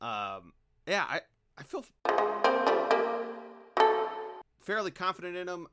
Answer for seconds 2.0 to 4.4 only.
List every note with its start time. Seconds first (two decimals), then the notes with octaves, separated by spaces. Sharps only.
2.05 F3 G#3
2.18 G#3
2.44 A#3 C4
2.67 F3 G3 A3
2.91 A#3 G4
3.77 F#3 A4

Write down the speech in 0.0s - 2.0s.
Um, yeah, I I feel